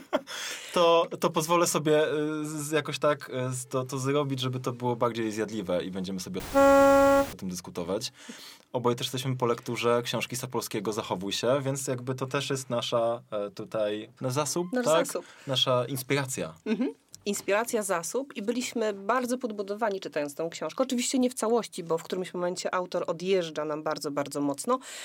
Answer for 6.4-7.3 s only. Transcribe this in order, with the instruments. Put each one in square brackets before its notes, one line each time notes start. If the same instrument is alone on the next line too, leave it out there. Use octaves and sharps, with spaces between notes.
[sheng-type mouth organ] C#4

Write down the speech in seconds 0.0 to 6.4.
to, to pozwolę sobie z, jakoś tak y, to, to zrobić, żeby to było bardziej zjadliwe i będziemy sobie